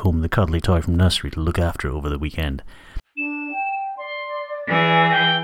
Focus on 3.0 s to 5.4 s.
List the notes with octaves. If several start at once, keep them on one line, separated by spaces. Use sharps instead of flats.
D4 E7
G5
D5 C6
E3 G#4 A6
G5